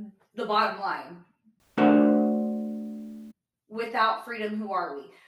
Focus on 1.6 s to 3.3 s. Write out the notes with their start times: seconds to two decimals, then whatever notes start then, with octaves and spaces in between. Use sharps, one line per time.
1.78 A3 D4 F#4 A#4 C5 F#5